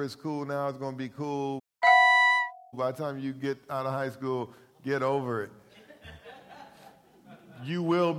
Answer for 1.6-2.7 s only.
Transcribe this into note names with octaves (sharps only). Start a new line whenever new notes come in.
F5 F#5 B5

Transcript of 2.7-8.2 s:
By the time you get out of high school, get over it. you will